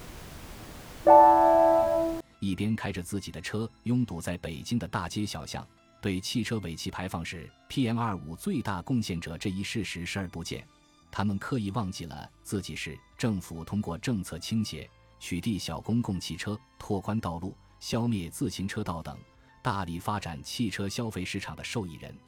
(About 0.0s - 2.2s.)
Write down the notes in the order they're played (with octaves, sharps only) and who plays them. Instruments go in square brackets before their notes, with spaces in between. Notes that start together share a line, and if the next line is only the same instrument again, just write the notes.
[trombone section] E4 [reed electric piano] D5 F#5 A5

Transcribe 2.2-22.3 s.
一边开着自己的车拥堵在北京的大街小巷，对汽车尾气排放是 PM 二五最大贡献者这一事实视而不见。他们刻意忘记了自己是政府通过政策倾斜。取缔小公共汽车，拓宽道路，消灭自行车道等，大力发展汽车消费市场的受益人。